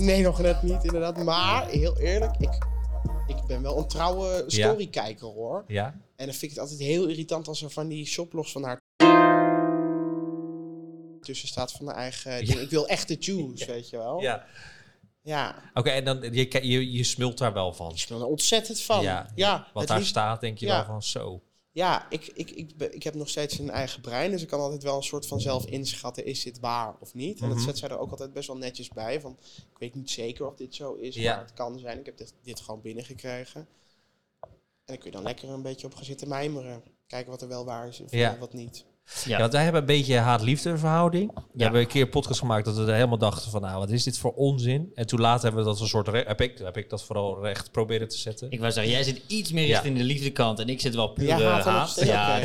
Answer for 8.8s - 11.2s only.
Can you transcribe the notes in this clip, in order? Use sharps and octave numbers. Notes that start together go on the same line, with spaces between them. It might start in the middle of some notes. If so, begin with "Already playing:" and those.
E3 D#4 F4 C5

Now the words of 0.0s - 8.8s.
Nee, nog net niet, inderdaad. Maar, heel eerlijk, ik, ik ben wel een trouwe Ja. storykijker hoor. Ja? En dan vind ik het altijd heel irritant als er van die shoplogs van haar